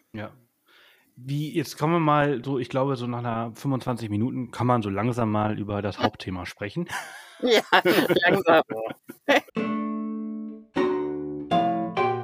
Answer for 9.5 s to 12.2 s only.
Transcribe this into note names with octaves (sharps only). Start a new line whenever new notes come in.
A3 D4
D2 D3 D4 F#4 A#5 C6
C2 A2 F3 F5
A#2 F#4 G4 G5 C6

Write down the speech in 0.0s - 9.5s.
Ja. Wie, jetzt kommen wir mal so, ich glaube, so nach einer 25 Minuten kann man so langsam mal über das Hauptthema sprechen. Ja, langsam.